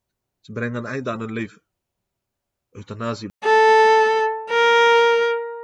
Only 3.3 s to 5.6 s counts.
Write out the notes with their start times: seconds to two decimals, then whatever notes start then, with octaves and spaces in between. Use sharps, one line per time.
3.45 A4
4.50 A#4